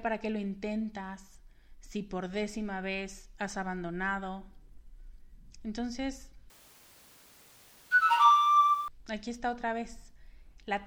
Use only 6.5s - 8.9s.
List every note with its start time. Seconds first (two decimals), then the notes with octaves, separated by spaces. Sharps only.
7.92 F#6
8.01 E6
8.10 A#5
8.19 D6